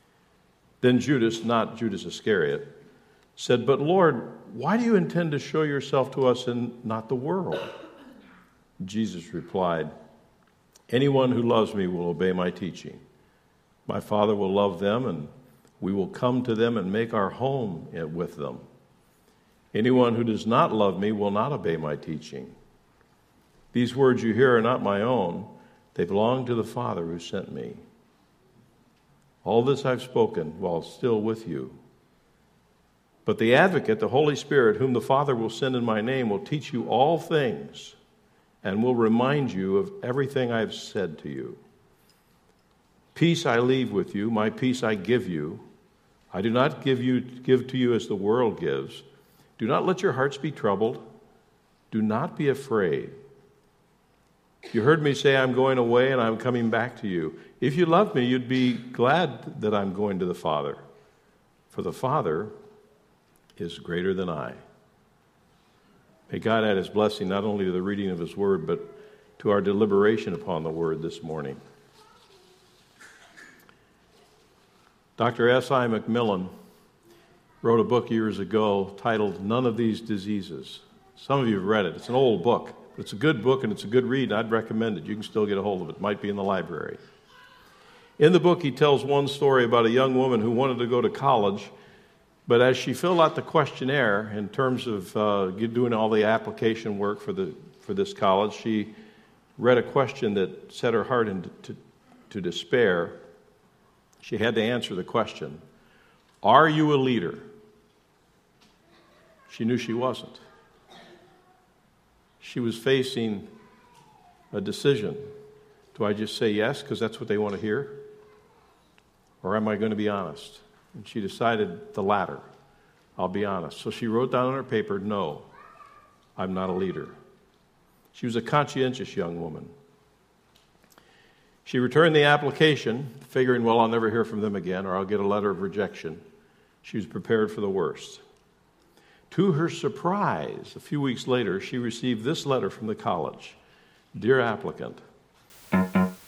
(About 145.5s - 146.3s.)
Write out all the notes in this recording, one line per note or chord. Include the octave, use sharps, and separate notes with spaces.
F#2
F#2